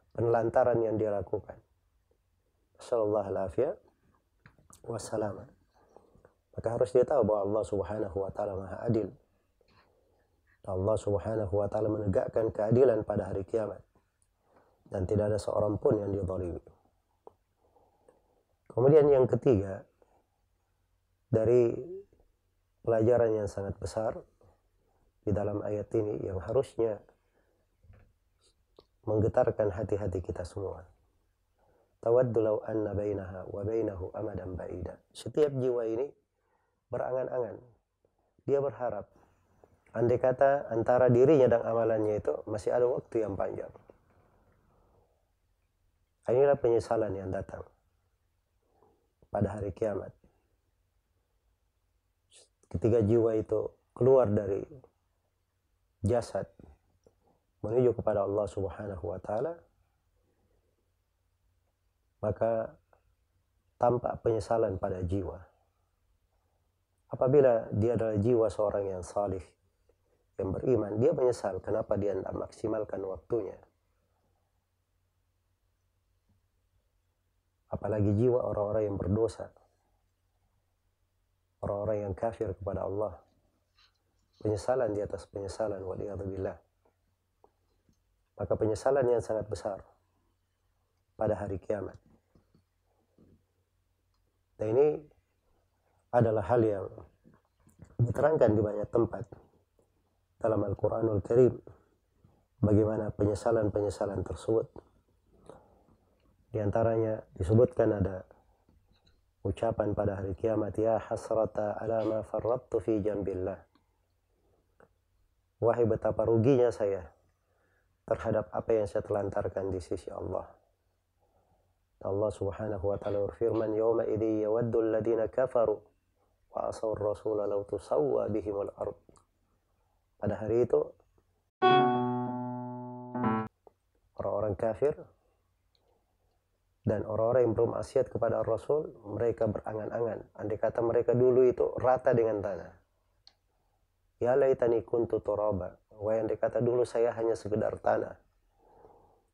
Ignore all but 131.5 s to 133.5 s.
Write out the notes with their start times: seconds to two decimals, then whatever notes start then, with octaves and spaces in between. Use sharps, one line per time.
131.62 B2 F#4
131.71 C#3
131.79 B2
131.95 B2
132.27 B2
133.15 B2
133.23 A2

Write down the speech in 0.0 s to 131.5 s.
penelantaran yang dia lakukan. Sallallahu alaihi wasallam maka harus dia tahu bahwa Allah Subhanahu wa taala Maha Adil. Allah Subhanahu wa taala menegakkan keadilan pada hari kiamat dan tidak ada seorang pun yang dizalimi. Kemudian yang ketiga dari pelajaran yang sangat besar di dalam ayat ini yang harusnya menggetarkan hati-hati kita semua. Tawaddu law anna bainaha wa bainahu amadan ba'ida. Setiap jiwa ini berangan-angan. Dia berharap andai kata antara dirinya dan amalannya itu masih ada waktu yang panjang. Inilah penyesalan yang datang pada hari kiamat. Ketika jiwa itu keluar dari jasad menuju kepada Allah Subhanahu wa taala maka tampak penyesalan pada jiwa apabila dia adalah jiwa seorang yang salih yang beriman dia menyesal kenapa dia tidak maksimalkan waktunya? Apalagi jiwa orang-orang yang berdosa orang-orang yang kafir kepada Allah penyesalan di atas penyesalan waliyadzubillah maka penyesalan yang sangat besar pada hari kiamat. Dan ini adalah hal yang diterangkan di banyak tempat dalam Al-Quranul Karim. Bagaimana penyesalan-penyesalan tersebut? Di antaranya disebutkan ada ucapan pada hari kiamat ya hasrata ala ma farrattu fi jambillah. Wahai betapa ruginya saya terhadap apa yang saya telantarkan di sisi Allah. Allah Subhanahu wa taala berfirman, "Yauma idzi yawaddu alladziina kafaru wa law tusawwa bihimul ard." Pada hari itu